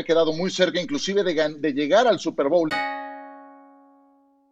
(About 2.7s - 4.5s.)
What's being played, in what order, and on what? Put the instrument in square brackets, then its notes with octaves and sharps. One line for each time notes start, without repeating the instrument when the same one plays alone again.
[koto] C#4 F#4 D#5 F#5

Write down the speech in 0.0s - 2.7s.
quedado muy cerca inclusive de, de llegar al Super Bowl,